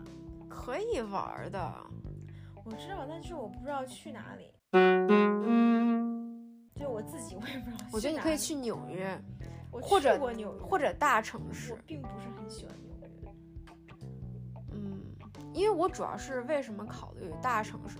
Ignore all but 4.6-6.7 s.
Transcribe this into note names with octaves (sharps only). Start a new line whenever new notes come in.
F#3
G#3
A#3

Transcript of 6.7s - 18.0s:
就我自己，我也不知道。我觉得你可以去纽约。我或者纽或者大城市，我并不是很喜欢纽约。嗯，因为我主要是为什么考虑大城市？